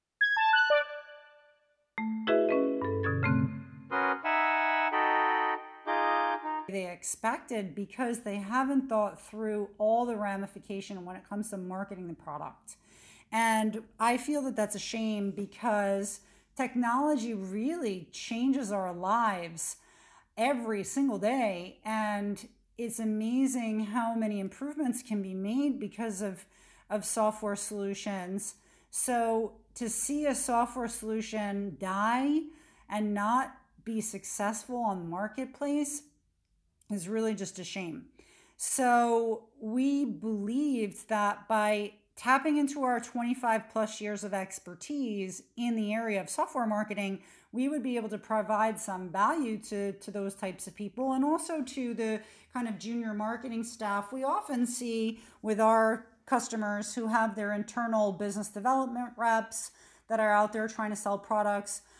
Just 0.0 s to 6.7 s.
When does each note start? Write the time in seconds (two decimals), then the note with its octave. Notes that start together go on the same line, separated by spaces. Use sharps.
0.21 G#6
0.37 A5
0.53 F#6
0.70 D5
1.98 A3
2.27 E4 F#4 G#4 B4 D#5 E5
2.49 C#4 B4 D#5
2.82 G2 A4
3.03 B2 D3 C#4 G#6 A6
3.23 C#3 A3 C4 F#6
3.91 C#4 F#4 A#4 B4 C6 D#6
4.24 D#4 E5 F#5 G#5 B5 E6
4.92 D#4 F#4 A4 D#5 G5 B5
5.87 D#4 F4 G#4 D#5 D6 G6
6.44 D#4